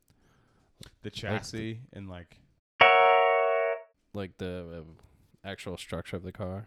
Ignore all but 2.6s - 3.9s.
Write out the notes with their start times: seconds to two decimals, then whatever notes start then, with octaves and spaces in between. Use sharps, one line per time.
2.81 A#4 C#5 E5 F#5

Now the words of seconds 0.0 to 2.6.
The chassis and like